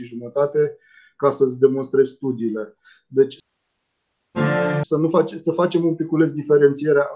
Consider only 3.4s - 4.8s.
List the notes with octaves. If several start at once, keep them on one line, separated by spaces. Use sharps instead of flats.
D3 F3